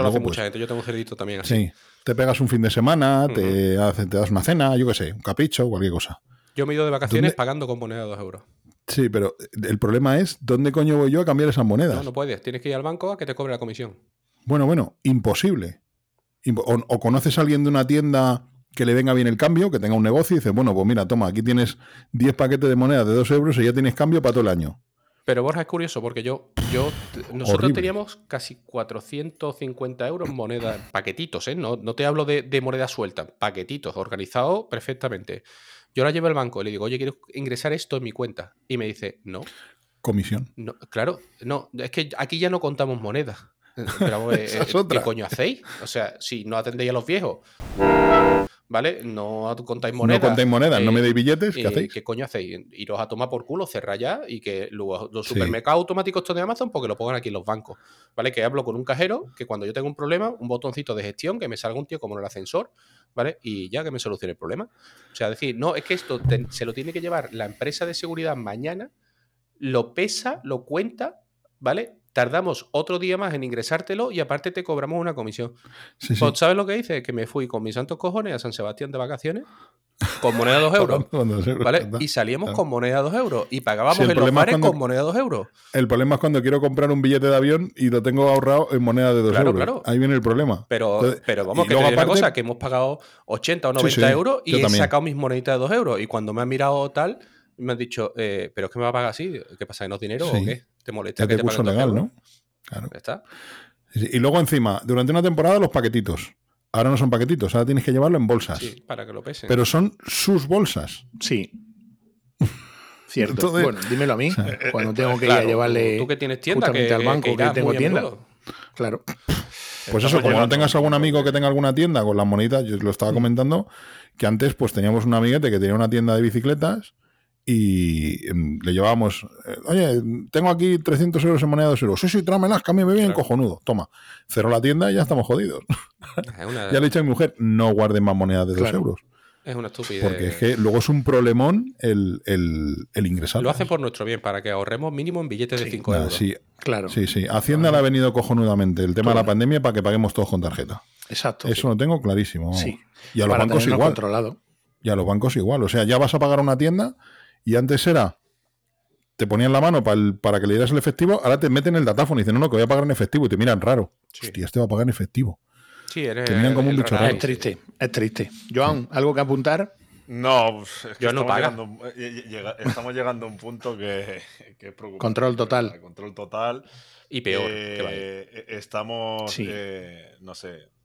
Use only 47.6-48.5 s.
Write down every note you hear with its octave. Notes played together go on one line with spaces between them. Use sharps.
G2 E3 A#3
E5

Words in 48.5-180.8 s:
¿vale? No contáis monedas. no contéis monedas, no eh, me deis billetes, ¿qué eh, hacéis? ¿Qué coño hacéis? Iros a tomar por culo, cerrar ya y que luego los Sí. supermercados automáticos estos de Amazon, porque lo pongan aquí en los bancos. ¿Vale? Que hablo con un cajero, que cuando yo tengo un problema, un botoncito de gestión, que me salga un tío como en el ascensor, ¿vale? Y ya que me solucione el problema. O sea, decir, no, es que esto te- se lo tiene que llevar la empresa de seguridad mañana, lo pesa, lo cuenta, ¿vale? Tardamos otro día más en ingresártelo y aparte te cobramos una comisión. Sí, sí. Pues, ¿Sabes lo que hice? Que me fui con mis santos cojones a San Sebastián de vacaciones con moneda de 2 euros. ¿Vale? Y salíamos Claro. con moneda de 2 euros. Y pagábamos Sí, el en los bares cuando- con moneda de 2 euros. El problema es cuando quiero comprar un billete de avión y lo tengo ahorrado en moneda de 2 Claro, euros. claro. Ahí viene el problema. Pero, Entonces, pero vamos, que te luego digo una cosa, que hemos pagado 80 o Sí, 90 sí, euros y he también. sacado mis moneditas de 2 euros. Y cuando me han mirado tal, me han dicho, eh, ¿pero es que me va a pagar así? ¿Qué pasa? ¿Que no es dinero o qué? ¿Te molesta Ya que te te curso paguen dos legal, euros? ¿no? Claro. Ya está. Sí, Y luego encima, durante una temporada los paquetitos. Ahora no son paquetitos, ahora tienes que llevarlo en bolsas. Sí, para que lo pesen. Pero son sus bolsas. Sí. Cierto. Entonces- bueno, dímelo a mí, cuando tengo que ir Claro, a llevarle tú, que tienes tienda, que, al banco, que, tengo tienda. Claro. Pues eso, como no tengas algún amigo que tenga alguna tienda con las monitas, yo lo estaba comentando, que antes pues teníamos un amiguete que tenía una tienda de bicicletas y em, le llevábamos, eh, oye, tengo aquí 300 euros en moneda de 2 euros. Sí, sí, trámelas, que a mí me vienen Claro. cojonudo. Toma, cerró la tienda y ya estamos jodidos. Es una, Ya le he dicho a mi mujer, no guarden más monedas de 2 Claro. euros. es una estupidez. Porque es que luego es un problemón el, el, el ingresar. Lo hacen por nuestro bien, para que ahorremos mínimo en billetes de Sí. 5 Nada, euros. sí, Claro. sí, sí. Hacienda le ha venido cojonudamente el tema de la pandemia para que paguemos todos con tarjeta. Exacto. Eso lo tengo clarísimo. Sí. Y a los Para bancos igual. controlado. Y a los bancos igual. O sea, ya vas a pagar una tienda y antes era te ponían la mano para, para que le dieras el efectivo, ahora te meten el datáfono y dicen, no, no, que voy a pagar en efectivo y te miran raro. Sí. Hostia, este va a pagar en efectivo. Sí, eres Te miran como un bicho raro. Es triste, es triste. Joan, ¿algo que apuntar? No, es que Yo no estamos, paga. llegando, eh, llega- estamos llegando a un punto que, que es preocupante. Control total. Control total. Y peor. Eh, que vaya. eh, estamos, Sí. eh, no sé,